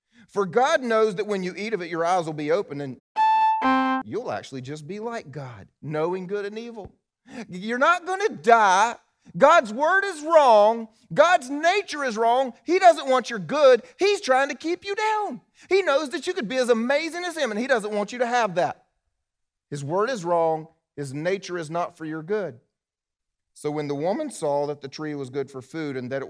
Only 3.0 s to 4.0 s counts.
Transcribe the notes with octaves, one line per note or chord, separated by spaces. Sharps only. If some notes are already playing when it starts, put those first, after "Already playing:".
A5
C4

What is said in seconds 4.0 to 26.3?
you'll actually just be like God, knowing good and evil. You're not going to die God's word is wrong. God's nature is wrong. He doesn't want your good. He's trying to keep you down. He knows that you could be as amazing as Him, and He doesn't want you to have that. His word is wrong. His nature is not for your good. So when the woman saw that the tree was good for food, and that it